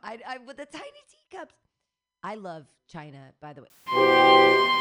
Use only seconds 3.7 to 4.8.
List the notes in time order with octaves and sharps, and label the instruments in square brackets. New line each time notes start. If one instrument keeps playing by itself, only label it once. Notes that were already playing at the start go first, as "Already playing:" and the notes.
[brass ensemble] B2 B3 E4 G4 C5 [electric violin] C6